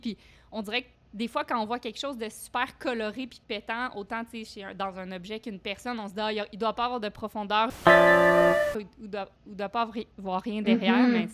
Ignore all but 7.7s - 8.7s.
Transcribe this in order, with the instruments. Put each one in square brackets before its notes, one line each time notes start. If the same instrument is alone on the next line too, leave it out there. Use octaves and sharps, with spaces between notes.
[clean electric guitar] F3 C#4 [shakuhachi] D5 [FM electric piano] E5 A6 B6